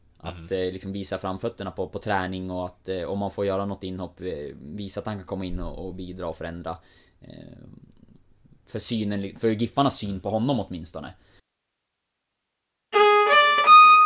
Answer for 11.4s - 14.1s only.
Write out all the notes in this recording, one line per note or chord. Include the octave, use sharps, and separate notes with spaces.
G#4
D5
D#6